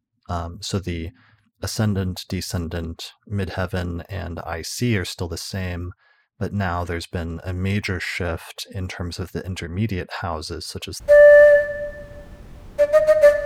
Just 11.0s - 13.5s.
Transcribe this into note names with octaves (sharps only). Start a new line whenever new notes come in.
D5
D5
D#5
D#5
D5